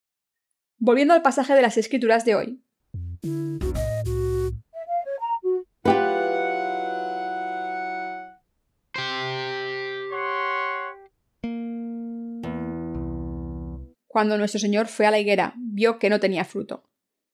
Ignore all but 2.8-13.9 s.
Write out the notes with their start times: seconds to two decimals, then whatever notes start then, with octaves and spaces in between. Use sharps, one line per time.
2.94 F2
3.24 D3 E4
3.61 B1 E2 D3 F#4
3.75 A2 D#5
4.06 C2 F#4
4.74 E5
4.87 F5
5.05 C#5
5.20 A#5
5.44 F#4
5.85 F#3 E4 F4 G4 B4 F#5
8.96 G4 C5
10.11 C#5 F#5 C6
11.44 A#3
12.43 E2
12.95 C2